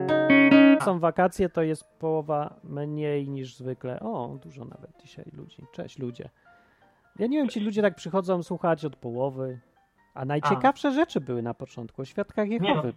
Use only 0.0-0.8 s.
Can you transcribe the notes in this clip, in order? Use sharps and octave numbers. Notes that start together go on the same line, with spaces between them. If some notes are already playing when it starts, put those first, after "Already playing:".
Already playing: C#3 F#3
D#4
C#4
C#4 D#4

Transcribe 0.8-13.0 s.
są wakacje, to jest połowa mniej niż zwykle. O, dużo nawet dzisiaj ludzi. Cześć ludzie. Ja nie wiem, ci ludzie tak przychodzą słuchać od połowy. A najciekawsze rzeczy były na początku. O świadkach Jehowy no.